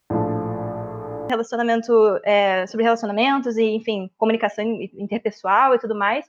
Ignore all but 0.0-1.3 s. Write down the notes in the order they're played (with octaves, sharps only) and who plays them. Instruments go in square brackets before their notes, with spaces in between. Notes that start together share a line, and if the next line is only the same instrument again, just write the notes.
[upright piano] A#1 A2 F3 A3 D4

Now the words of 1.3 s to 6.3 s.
relacionamento, é, sobre relacionamentos e, enfim, comunicação interpessoal e tudo mais.